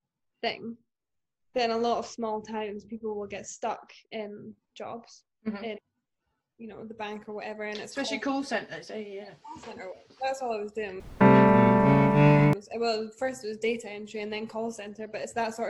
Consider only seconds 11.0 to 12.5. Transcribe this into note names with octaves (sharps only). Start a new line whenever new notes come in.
C3 G3 A3
B2
C#3
D3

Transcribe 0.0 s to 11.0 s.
thing. Then a lot of small towns, people will get stuck in jobs, Mhm. in you know the bank or whatever, and it's Especially call call centres. eh, yeah. center. That's all I was doing.